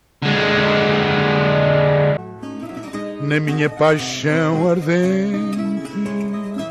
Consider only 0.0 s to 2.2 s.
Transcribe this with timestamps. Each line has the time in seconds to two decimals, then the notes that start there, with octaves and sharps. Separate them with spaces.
0.22 D3 G#3